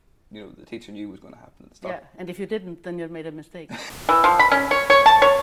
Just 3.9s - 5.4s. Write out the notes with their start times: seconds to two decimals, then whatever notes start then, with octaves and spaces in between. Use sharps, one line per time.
4.09 E3
4.24 F3
4.39 B5
4.51 C#4
4.71 C#5
4.90 C#5
5.06 A5
5.22 C#5